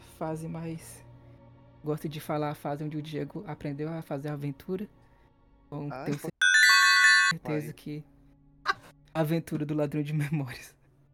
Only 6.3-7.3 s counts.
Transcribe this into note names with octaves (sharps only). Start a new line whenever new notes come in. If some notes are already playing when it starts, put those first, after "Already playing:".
F#6 G6
A6
B6
C#6
A6
F#6
A6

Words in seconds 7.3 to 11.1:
certeza que aventura do ladrão de memórias